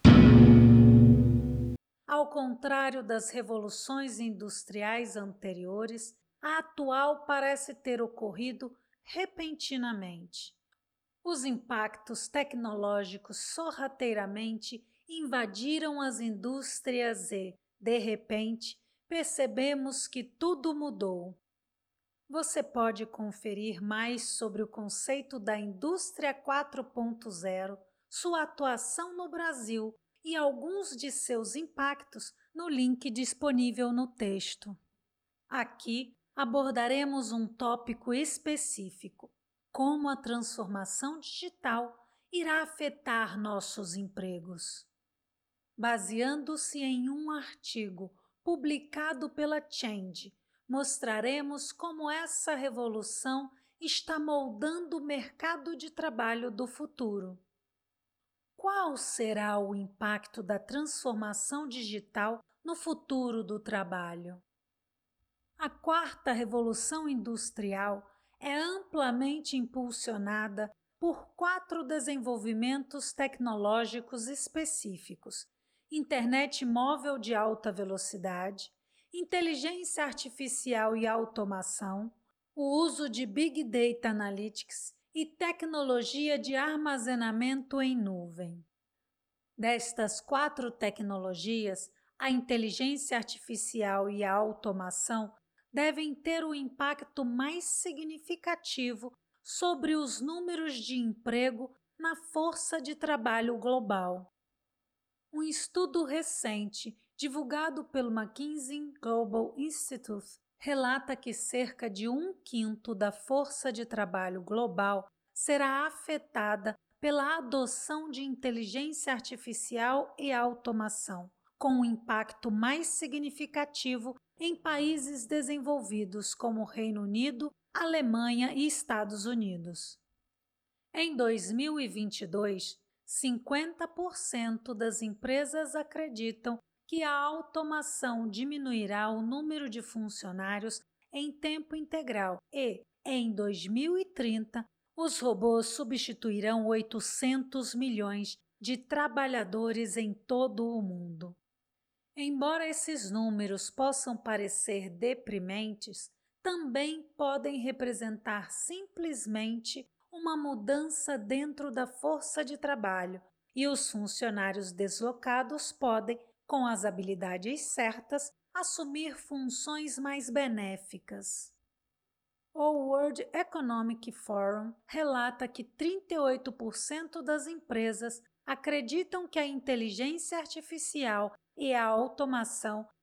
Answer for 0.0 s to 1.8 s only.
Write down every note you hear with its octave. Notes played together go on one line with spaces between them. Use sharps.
C#2 A#2 C#3 B3